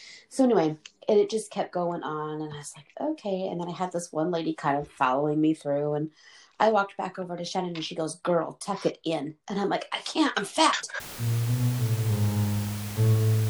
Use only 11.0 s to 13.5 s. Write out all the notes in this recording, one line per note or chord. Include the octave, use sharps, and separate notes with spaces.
A#2
B2
A2
G#2
A2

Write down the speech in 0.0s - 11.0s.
So anyway, and it just kept going on and I was like, okay. And then I had this one lady kind of following me through and I walked back over to Shannon and she goes, Girl, tuck it in. And I'm like, I can't, I'm fat.